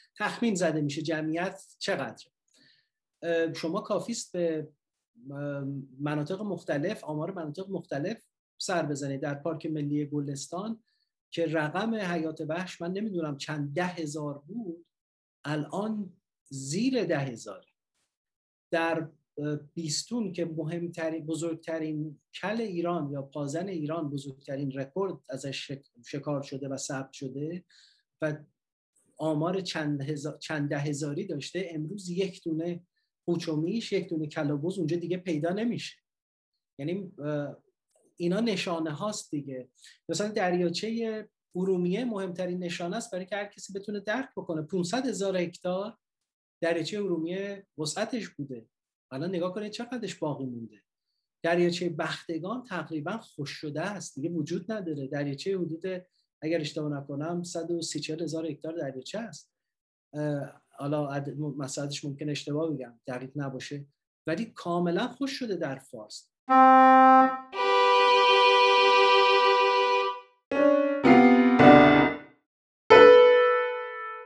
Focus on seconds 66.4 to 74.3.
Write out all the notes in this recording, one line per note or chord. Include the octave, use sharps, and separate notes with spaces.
C4
G4 B4
C#4 D4
C3 B3 F4 C7
F#1 C2 B2 D3 D5 F#5
A4 B4